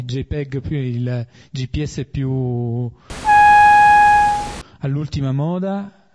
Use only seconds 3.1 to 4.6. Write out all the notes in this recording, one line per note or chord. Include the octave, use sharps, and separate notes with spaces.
G#5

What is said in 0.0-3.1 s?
JPEG più il GPS più